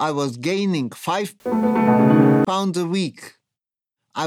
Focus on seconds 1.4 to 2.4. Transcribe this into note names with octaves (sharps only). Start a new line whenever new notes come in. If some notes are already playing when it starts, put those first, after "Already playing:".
B3
A3
B3
A3
B2
C#3
D#3
C#3